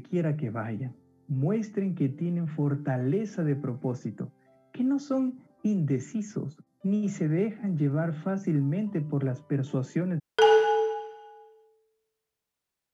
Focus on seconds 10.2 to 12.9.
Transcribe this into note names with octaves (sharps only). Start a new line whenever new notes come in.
A4 G#5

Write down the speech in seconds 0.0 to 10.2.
quiera que vayan. Muestren que tienen fortaleza de propósito, que no son indecisos ni se dejan llevar fácilmente por las persuasiones